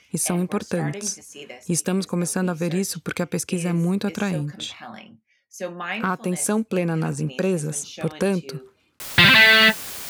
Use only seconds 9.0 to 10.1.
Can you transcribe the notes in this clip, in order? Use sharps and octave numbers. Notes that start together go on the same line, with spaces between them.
F3
G3
C4
A3